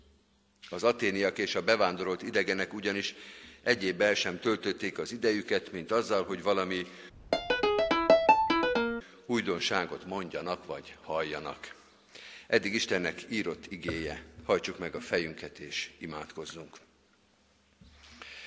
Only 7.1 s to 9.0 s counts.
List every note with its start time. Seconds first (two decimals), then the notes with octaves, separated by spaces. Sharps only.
7.33 F5
7.50 B4
7.63 G#4
7.78 E5
7.91 E4
8.10 E5
8.29 A5
8.50 E4
8.63 B4
8.75 A#3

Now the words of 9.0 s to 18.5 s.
újdonságot mondjanak vagy halljanak. Eddig Istennek írott igéje. Hajtsuk meg a fejünket és imádkozzunk.